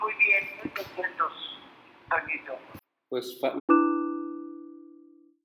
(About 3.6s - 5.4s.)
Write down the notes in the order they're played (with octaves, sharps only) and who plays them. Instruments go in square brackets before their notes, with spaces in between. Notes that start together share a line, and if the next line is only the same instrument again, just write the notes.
[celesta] D4 E4 B4 D6 F#6 E7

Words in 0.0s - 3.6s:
muy bien, muy contentos, Paquito. Pues